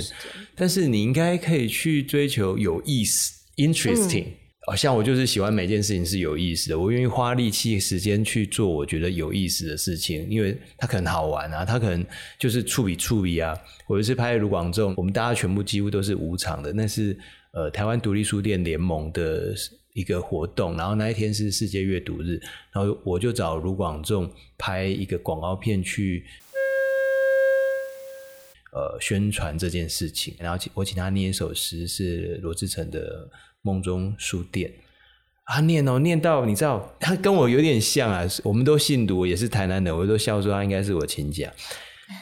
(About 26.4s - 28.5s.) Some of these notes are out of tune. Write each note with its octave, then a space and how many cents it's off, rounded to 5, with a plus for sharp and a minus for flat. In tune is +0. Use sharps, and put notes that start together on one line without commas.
C5 +45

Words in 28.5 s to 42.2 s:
呃宣传这件事情，然后我请他念一首诗，是罗志成的《梦中书店》，他念哦念到你知道，他跟我有点像啊，我们都姓读，也是台南的，我都笑说他应该是我亲家。